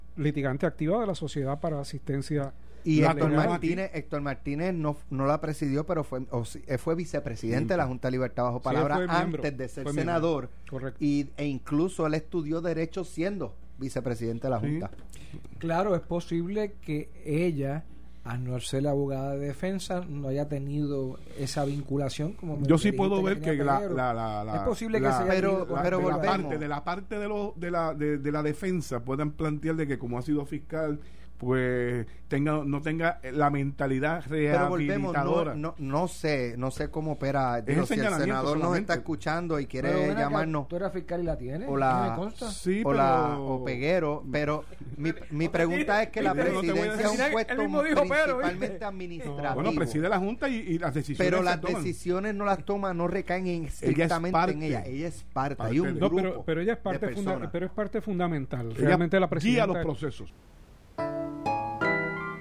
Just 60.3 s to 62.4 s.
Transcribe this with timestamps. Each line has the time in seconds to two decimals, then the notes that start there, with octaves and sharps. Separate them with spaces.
60.98 D3 E4 E5
61.46 A2 A#3 C#5 G#5
61.81 E3 G3 D#4 G4 B4 E5 F6 B6
62.17 C6 D6